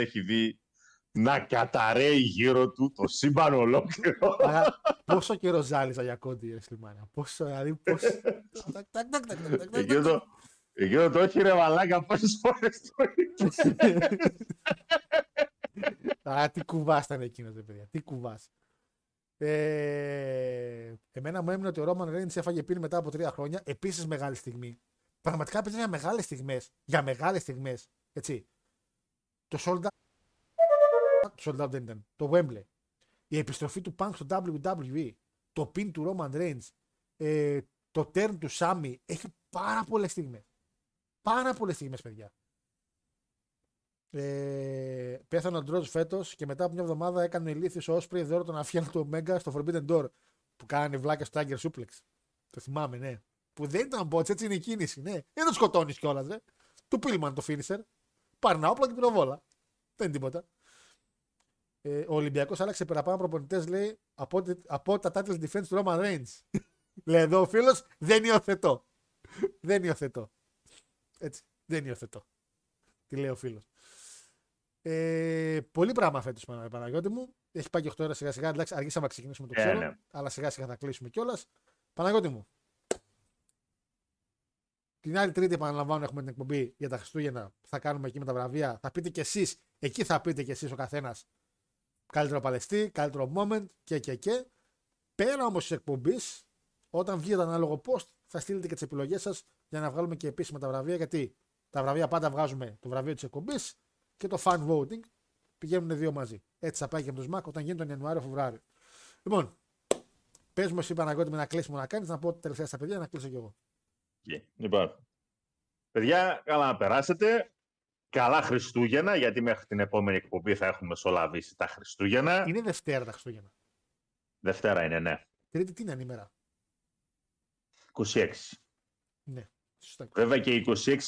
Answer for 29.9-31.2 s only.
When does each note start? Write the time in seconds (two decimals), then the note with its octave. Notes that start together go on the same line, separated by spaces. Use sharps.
30.59 E5
30.69 D5
30.80 D5
30.92 A#4
31.03 C#5